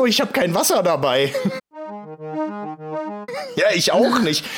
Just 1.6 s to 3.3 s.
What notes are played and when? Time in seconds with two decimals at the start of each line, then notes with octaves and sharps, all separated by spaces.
1.73 D#4
1.88 G#3
2.03 D#3
2.18 D#3
2.33 D#4
2.48 G#3
2.62 D#3
2.77 D#3
2.92 D#4
3.07 G#3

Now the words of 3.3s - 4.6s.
ja, ich auch nicht.